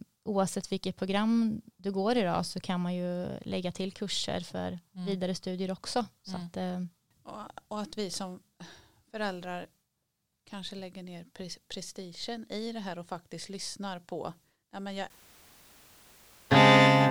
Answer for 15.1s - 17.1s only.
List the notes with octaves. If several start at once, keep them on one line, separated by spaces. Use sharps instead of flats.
C#3 G#3 C4 G4 A5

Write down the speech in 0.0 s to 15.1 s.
oavsett vilket program du går idag så kan man ju lägga till kurser för mm. vidare studier också. Så att, eh, och, och att vi som föräldrar kanske lägger ner prestigen i det här och faktiskt lyssnar på ja men jag